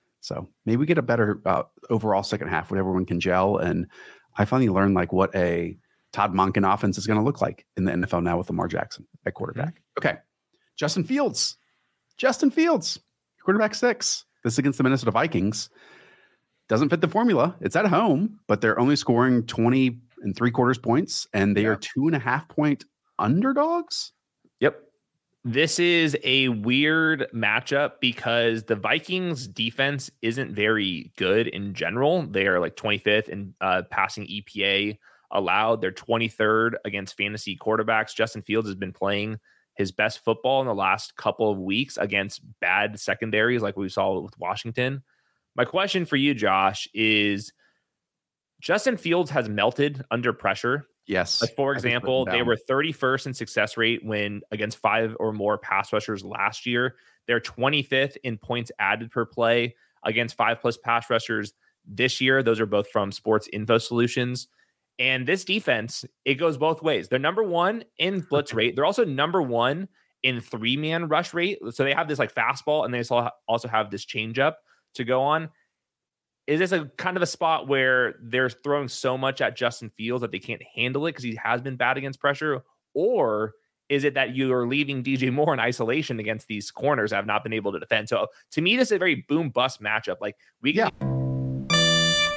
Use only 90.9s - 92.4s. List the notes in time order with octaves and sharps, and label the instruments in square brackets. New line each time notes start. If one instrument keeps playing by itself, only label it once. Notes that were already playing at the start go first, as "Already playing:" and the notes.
[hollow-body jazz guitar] C2
[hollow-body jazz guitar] E2 [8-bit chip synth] D5 D6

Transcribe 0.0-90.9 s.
So maybe we get a better uh, overall second half when everyone can gel. And I finally learned like what a Todd Monken offense is going to look like in the NFL now with Lamar Jackson at quarterback. Mm-hmm. Okay. Justin Fields. Justin Fields, quarterback six. This against the Minnesota Vikings. doesn't fit the formula. It's at home, but they're only scoring 20 and three quarters points, and they yeah. are two and a half point underdogs. Yep. This is a weird matchup because the Vikings defense isn't very good in general. They are like 25th in uh, passing EPA allowed. They're 23rd against fantasy quarterbacks. Justin Fields has been playing his best football in the last couple of weeks against bad secondaries like we saw with Washington. My question for you, Josh, is Justin Fields has melted under pressure. Yes. Like for example, they were 31st in success rate when against five or more pass rushers last year. They're 25th in points added per play against five plus pass rushers this year. Those are both from Sports Info Solutions. And this defense, it goes both ways. They're number one in blitz rate. They're also number one in three man rush rate. So they have this like fastball and they also have this changeup to go on. Is this a kind of a spot where they're throwing so much at Justin Fields that they can't handle it because he has been bad against pressure? Or is it that you are leaving DJ Moore in isolation against these corners that have not been able to defend? So to me, this is a very boom bust matchup. Like we can yeah.